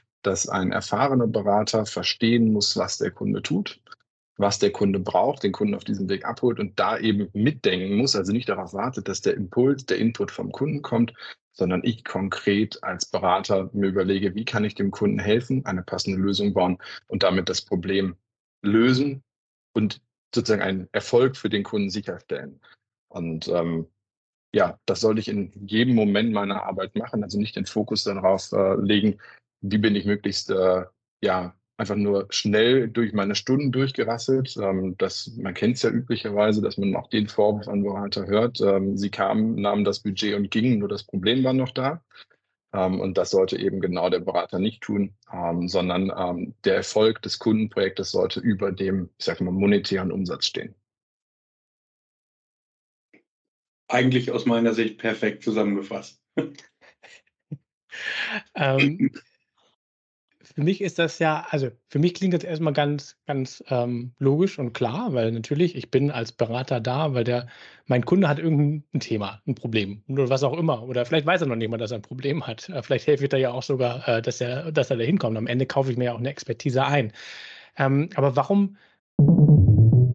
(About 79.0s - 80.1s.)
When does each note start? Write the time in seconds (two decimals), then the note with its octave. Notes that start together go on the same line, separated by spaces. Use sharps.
79.19 C#3
79.28 E3
79.38 D3
79.48 D3
79.58 F#2
79.68 G#2
79.78 A2
79.93 B2